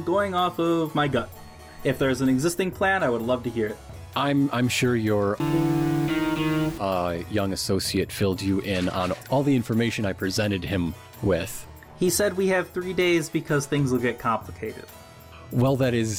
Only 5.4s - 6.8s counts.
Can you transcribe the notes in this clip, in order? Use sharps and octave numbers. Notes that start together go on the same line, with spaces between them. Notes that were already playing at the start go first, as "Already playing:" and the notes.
Already playing: D3 E3
E3
D#3
D#3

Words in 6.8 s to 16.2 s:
uh, young associate filled you in on all the information I presented him with. He said we have three days because things will get complicated. Well, that is